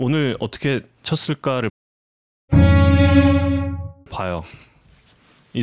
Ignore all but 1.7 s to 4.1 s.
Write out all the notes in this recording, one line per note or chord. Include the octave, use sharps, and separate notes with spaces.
F2 G#2 D#3 C#4